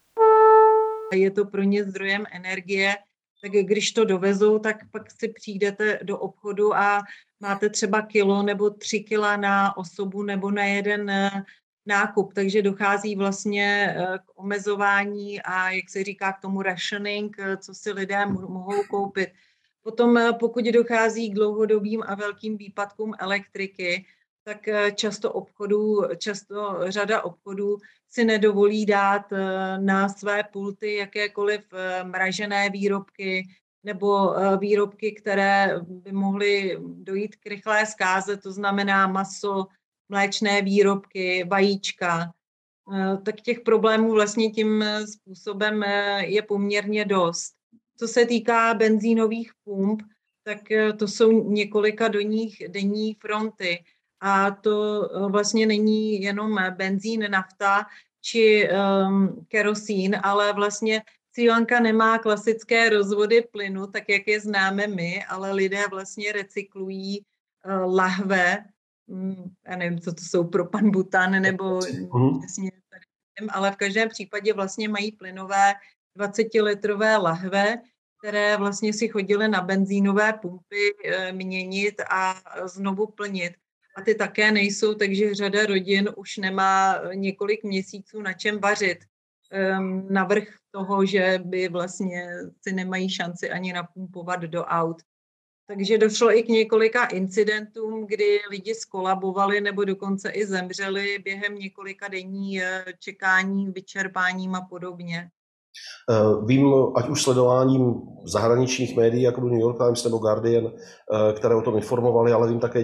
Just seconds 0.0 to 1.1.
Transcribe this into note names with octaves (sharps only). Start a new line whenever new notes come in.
A4